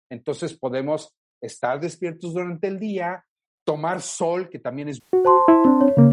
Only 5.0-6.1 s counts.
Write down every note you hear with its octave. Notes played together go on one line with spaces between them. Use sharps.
F#4
C5 A5 C6
E4
C4 D4
C#5
C#3 A#3